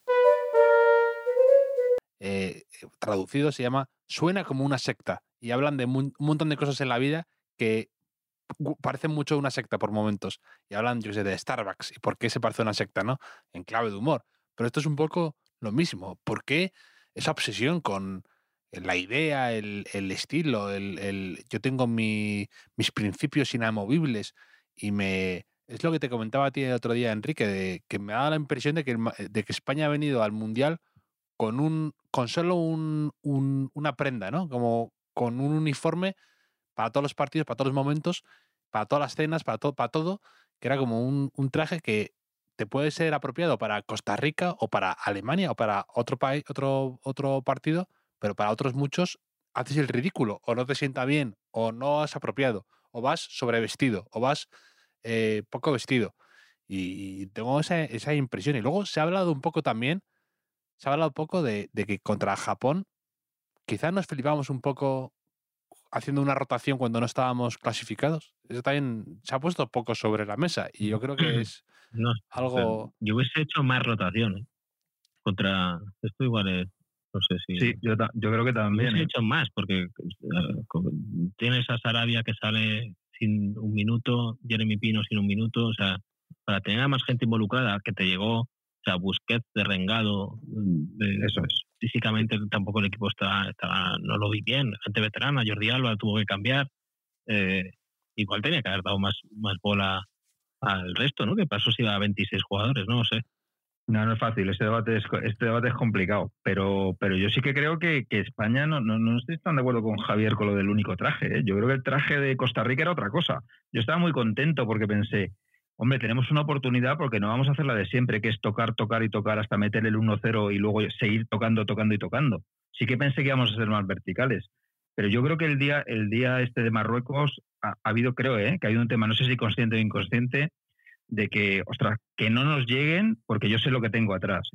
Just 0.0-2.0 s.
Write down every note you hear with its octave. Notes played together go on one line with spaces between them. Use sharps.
B4
D5
A#4 D5
B4
C5
C#5
B4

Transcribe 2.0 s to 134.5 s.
eh, traducido, se llama Suena como una secta y hablan de un montón de cosas en la vida que parecen mucho una secta por momentos. Y hablan, yo sé, de Starbucks y por qué se parece a una secta, ¿no? En clave de humor. Pero esto es un poco lo mismo. ¿Por qué esa obsesión con la idea, el, estilo, el, yo tengo mis principios inamovibles y me... Es lo que te comentaba a ti el otro día, Enrique, de que me da la impresión de que, de que España ha venido al Mundial con un con solo un, una prenda, ¿no? Como con un uniforme para todos los partidos, para todos los momentos, para todas las cenas, para, todo para todo, que era como un, traje que te puede ser apropiado para Costa Rica o para Alemania o para otro país, otro, otro partido, pero para otros muchos haces el ridículo, o no te sienta bien, o no has apropiado, o vas sobrevestido, o vas eh, poco vestido. Y tengo esa, esa, impresión. Y luego se ha hablado un poco también, se ha hablado un poco de, de que contra Japón quizás nos flipamos un poco haciendo una rotación cuando no estábamos clasificados. Eso también se ha puesto poco sobre la mesa y yo creo que es algo... yo hubiese hecho más rotación ¿eh? contra... Esto igual es... No sé si... Sí, yo, creo que también. Hubiese ¿eh? hecho más porque eh, tienes a Sarabia que sale sin un minuto, Jeremy Pino sin un minuto, o sea, para tener a más gente involucrada que te llegó, o sea, Busquets, derrengado, de, eso es físicamente tampoco el equipo está, no lo vi bien. Gente veterana, Jordi Alba tuvo que cambiar. Eh, igual tenía que haber dado más, más bola al resto, ¿no? Que pasó si iba a 26 jugadores, no, sé. No, no es fácil, este debate es, este debate es complicado, pero, pero yo sí que creo que, España, no, no, no, estoy tan de acuerdo con Javier con lo del único traje. ¿eh? Yo creo que el traje de Costa Rica era otra cosa. Yo estaba muy contento porque pensé, hombre, tenemos una oportunidad porque no vamos a hacer la de siempre, que es tocar, tocar y tocar hasta meter el 1-0 y luego seguir tocando, tocando y tocando. Sí que pensé que íbamos a ser más verticales. Pero yo creo que el día, el día este de Marruecos ha, habido, creo, ¿eh? que ha habido un tema, no sé si consciente o inconsciente, de que, ostras, que no nos lleguen, porque yo sé lo que tengo atrás.